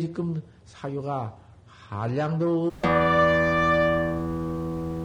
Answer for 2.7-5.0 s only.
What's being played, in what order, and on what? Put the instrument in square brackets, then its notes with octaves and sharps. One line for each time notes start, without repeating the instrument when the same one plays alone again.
[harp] E2 [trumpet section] D5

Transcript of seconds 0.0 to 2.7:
지금 사교가 한량도